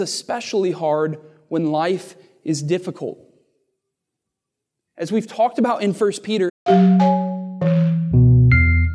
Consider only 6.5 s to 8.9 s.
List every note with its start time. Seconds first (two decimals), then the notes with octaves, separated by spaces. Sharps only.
6.66 F#3 G4 F5
7.00 C#5 G#5
7.61 E3
8.11 C#2 B2
8.52 E2 F6 C7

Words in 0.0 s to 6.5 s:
especially hard when life is difficult. As we've talked about in 1 Peter,